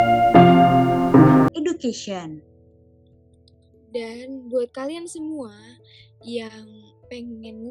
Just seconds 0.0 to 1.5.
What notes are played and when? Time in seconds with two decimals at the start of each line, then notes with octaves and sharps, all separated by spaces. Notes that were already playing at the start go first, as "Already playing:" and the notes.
Already playing: A#2 F5
0.34 C3 F3 F5
1.14 C3 D#3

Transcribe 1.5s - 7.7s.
Education. Dan buat kalian semua yang pengen